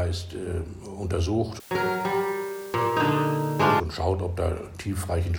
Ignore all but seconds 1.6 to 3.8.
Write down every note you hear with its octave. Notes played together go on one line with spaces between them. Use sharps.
F#3 A#4
G3
A#2
D3 D#4
G#3 A3 D4 F4